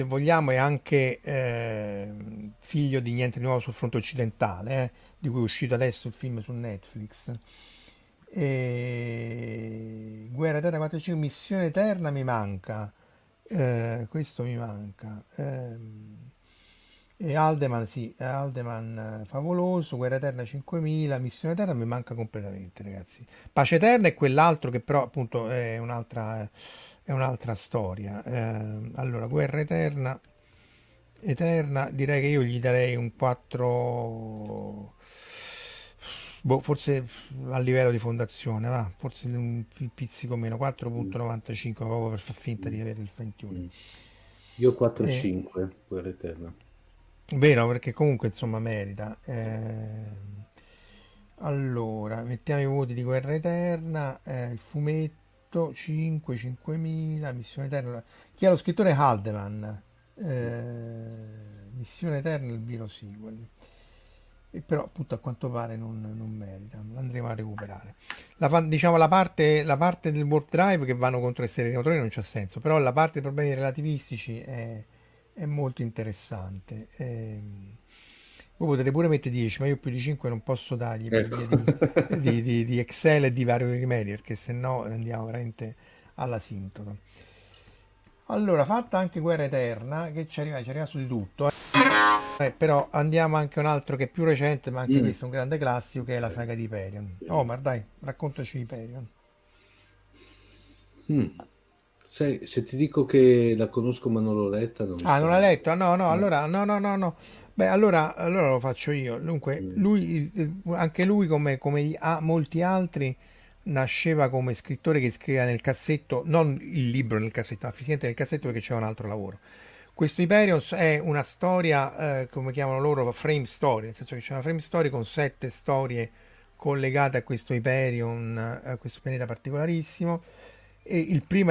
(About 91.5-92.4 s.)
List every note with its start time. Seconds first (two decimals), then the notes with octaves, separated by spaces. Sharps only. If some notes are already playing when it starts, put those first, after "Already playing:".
91.74 C3
91.79 B3
91.85 C4
91.90 G#2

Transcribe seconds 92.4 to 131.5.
eh, però andiamo anche un altro che è più recente, ma anche mm. questo è un grande classico, che è la saga di Hyperion. Omar, dai, raccontaci Hyperion. Mm. Sai, se ti dico che la conosco ma non l'ho letta... Non ah, non l'ha letta? No, no, allora, no, no, no, no. Beh, allora, allora lo faccio io. Dunque, mm. lui, anche lui, come, come molti altri, nasceva come scrittore che scriveva nel cassetto, non il libro nel cassetto, ma fisicamente nel cassetto perché c'era un altro lavoro. Questo Hyperions è una storia, eh, come chiamano loro, frame story, nel senso che c'è una frame story con sette storie collegate a questo Hyperion, a questo pianeta particolarissimo e il primo